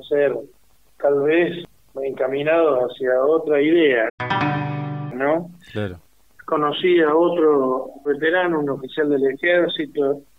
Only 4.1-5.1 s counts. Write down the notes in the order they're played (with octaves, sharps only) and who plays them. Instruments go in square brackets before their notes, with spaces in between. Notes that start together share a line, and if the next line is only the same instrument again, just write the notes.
[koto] B2
G3
D3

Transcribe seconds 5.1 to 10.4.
¿no? Claro. Conocí a otro veterano, un oficial del ejército,